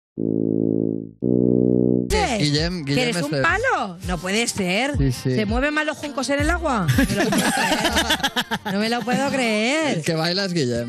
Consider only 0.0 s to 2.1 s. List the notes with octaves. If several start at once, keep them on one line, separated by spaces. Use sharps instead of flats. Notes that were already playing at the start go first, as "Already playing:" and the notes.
A1
B1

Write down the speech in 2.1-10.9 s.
que Guillem, ¿Que Guillem eres es un el- palo? No puede ser. Sí, sí. ¿Se mueven más los juncos en el agua? No me lo puedo creer. No me lo puedo creer. El que baila es Guillem.